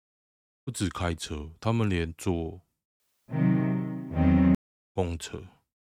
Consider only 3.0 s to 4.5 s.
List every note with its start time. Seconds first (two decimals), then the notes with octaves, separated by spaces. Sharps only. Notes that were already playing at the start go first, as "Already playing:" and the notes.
3.32 C3 D#3 F#3
4.13 E2 D#3 F#3 C4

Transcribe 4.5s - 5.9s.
公车、